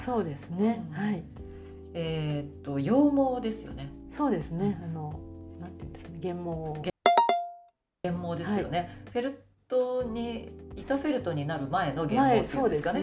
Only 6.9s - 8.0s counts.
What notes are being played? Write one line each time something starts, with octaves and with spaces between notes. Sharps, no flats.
F5
A#5
F5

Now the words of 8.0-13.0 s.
原毛ですよね。はい、フェルトに板フェルトになる前の原毛っていうんですかね。